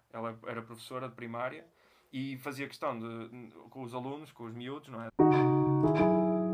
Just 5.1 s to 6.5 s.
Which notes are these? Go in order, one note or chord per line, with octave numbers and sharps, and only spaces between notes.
D#3 D#4 F#4
C#3
C3
C#3
C#3
D#3 E4 G#4
F#3 E4 G#4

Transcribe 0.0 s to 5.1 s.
Ela era professora de primária e fazia questão de, com os alunos, com os miúdos, não é?